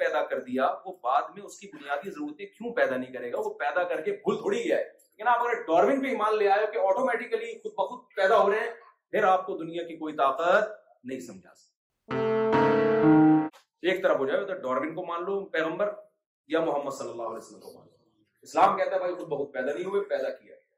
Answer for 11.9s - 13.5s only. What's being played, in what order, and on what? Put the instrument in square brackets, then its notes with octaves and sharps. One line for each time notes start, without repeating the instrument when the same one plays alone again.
[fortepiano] C3 [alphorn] A3
[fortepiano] G#2 C#3 A#3
[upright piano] D#3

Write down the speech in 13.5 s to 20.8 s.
ایک طرف ہو جائے تو ڈاربین کو مان لو پیغمبر یا محمد صلی اللہ علیہ وسلم اسلام کہتا ہے بھائی خود بہت پیدا نہیں ہوئے پیدا کیا